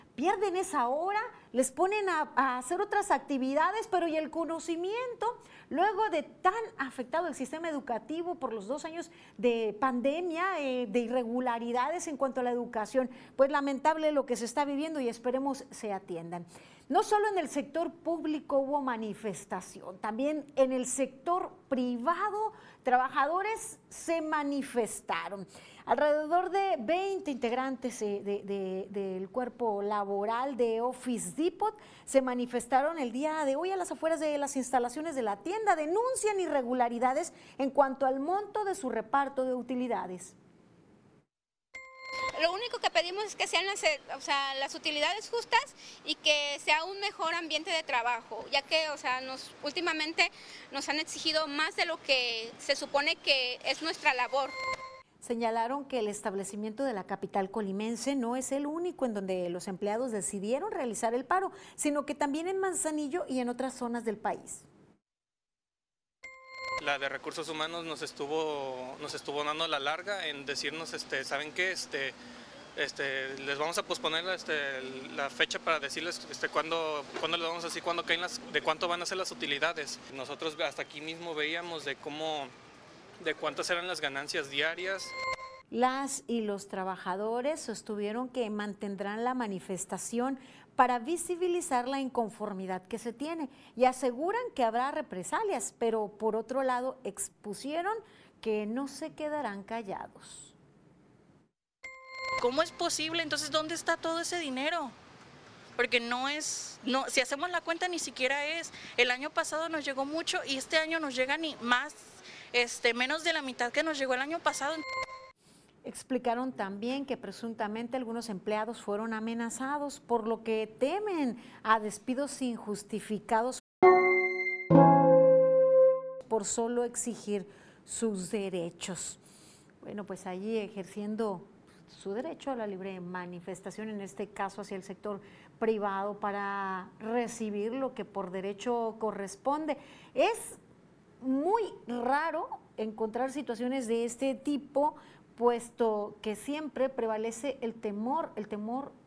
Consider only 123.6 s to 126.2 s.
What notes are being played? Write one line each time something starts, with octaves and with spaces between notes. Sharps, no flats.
F#4 C7
E3 C#4 C5